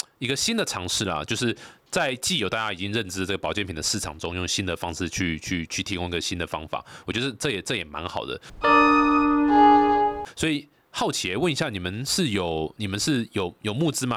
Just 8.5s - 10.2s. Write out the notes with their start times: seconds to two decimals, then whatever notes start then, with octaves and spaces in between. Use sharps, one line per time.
8.64 D4 A#4 D5 D#6
9.50 G#4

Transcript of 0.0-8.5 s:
一个新的尝试啦，就是在既有大家已经认知这个保健品的市场中，用新的方式去去去提供一个新的方法，我觉得这也这也蛮好的。